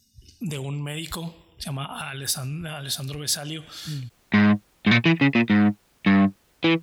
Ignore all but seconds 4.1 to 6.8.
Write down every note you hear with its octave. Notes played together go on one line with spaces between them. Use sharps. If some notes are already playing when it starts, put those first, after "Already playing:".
G#2
G#2
A#2
E3
C#3
A#2
G#2
G2
E3